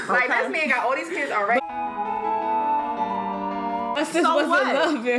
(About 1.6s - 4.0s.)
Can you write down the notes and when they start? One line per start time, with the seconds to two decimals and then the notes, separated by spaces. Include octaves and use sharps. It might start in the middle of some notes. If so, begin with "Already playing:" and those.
Already playing: E4 G#5
1.69 B3
1.86 G#3
2.05 A4 A5
2.16 G#5
2.24 E4 A5
2.42 B3
2.60 D4
2.79 A#3
2.97 G3
3.10 B5
3.15 G3 A#5
3.33 D4
3.51 A#3
3.69 A#3 A#5
3.79 B5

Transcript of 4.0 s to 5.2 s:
Busted So wasn't what? loving her.